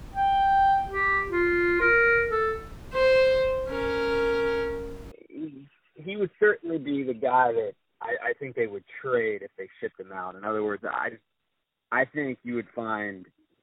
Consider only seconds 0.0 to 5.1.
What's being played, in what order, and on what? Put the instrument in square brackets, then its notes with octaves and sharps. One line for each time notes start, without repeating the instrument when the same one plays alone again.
[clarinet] G5
G4
F4
A#4
A4
[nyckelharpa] C5
C#4 A#4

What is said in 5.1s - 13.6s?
he he would certainly be the guy that I, I think they would trade if they shipped him out. In other words, I just I think you would find